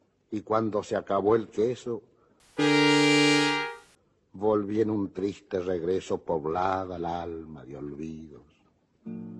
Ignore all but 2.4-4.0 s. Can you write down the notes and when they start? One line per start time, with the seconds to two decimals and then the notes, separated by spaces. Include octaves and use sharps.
2.59 D3 G4 G#4 A#4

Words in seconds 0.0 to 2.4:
y cuando se acabó el queso,